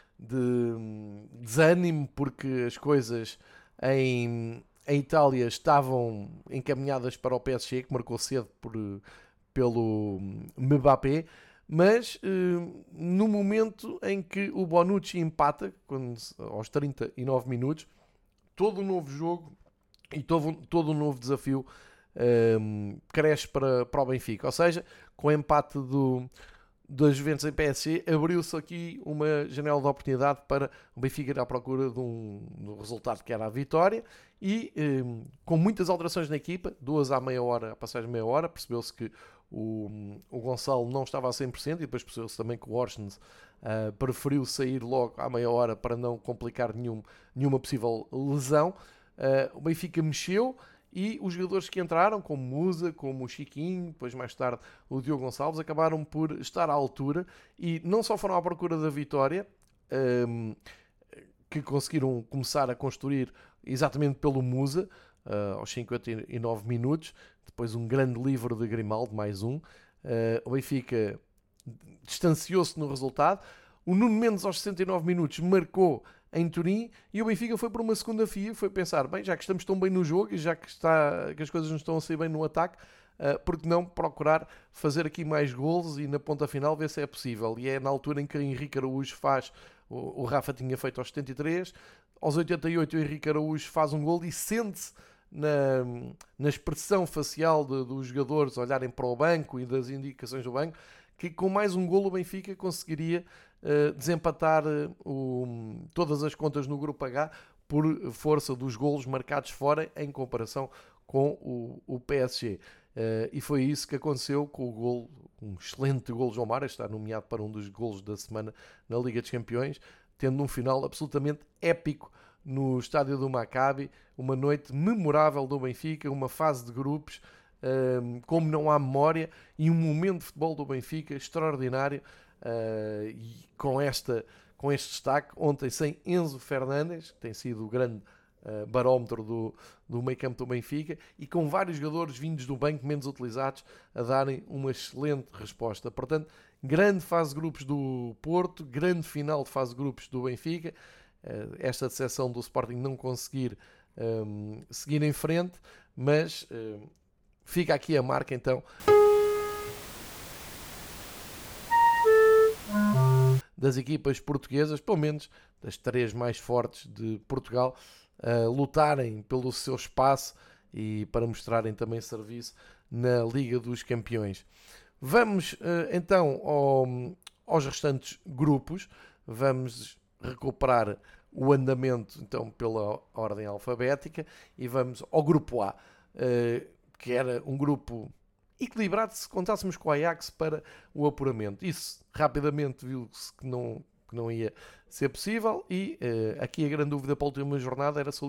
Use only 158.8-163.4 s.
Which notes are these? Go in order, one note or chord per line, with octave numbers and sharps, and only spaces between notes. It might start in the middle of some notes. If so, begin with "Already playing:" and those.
G#4
A#5
A4
G#3
C3